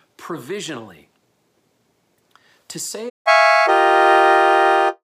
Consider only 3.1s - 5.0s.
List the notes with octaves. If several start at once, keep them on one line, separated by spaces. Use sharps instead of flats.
E5 F5 G#5 C#6
F4 G4 A#4 D#5